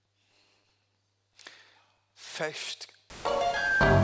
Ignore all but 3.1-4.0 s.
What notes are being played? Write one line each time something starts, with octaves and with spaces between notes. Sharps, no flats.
A#3 C#5 D5
F5
G#5 G6
G1 E4 G4 C#5 D#5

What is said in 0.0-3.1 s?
Fest